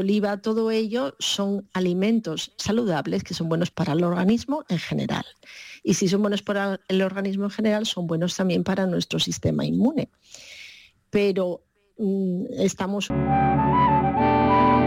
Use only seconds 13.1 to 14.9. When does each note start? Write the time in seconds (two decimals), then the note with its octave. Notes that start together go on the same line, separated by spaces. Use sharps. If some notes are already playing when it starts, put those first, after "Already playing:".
Already playing: D2 C#3 F#3
13.27 G5
13.57 A5
13.73 B5
13.88 A5
14.03 G5
14.13 G5
14.17 E2 B2 A3 D4 G4 A5
14.49 B5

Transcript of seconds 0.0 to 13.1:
oliva, todo ello son alimentos saludables que son buenos para el organismo en general. Y si son buenos para el organismo en general, son buenos también para nuestro sistema inmune. Pero Mm, estamos